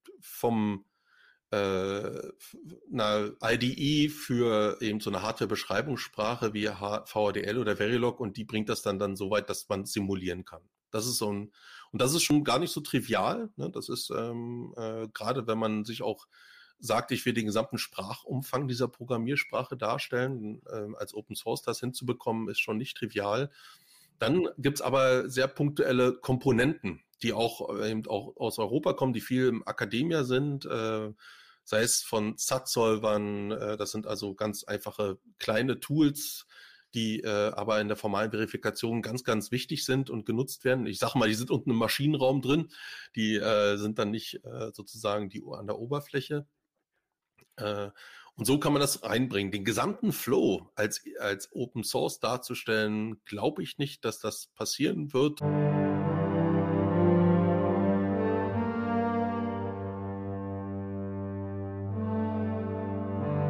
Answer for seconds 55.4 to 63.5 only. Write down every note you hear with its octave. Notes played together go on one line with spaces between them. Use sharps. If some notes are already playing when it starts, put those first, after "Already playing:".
Already playing: G2 D3
E3
F3
G3
A3
G2 A#3
G2 A3
D3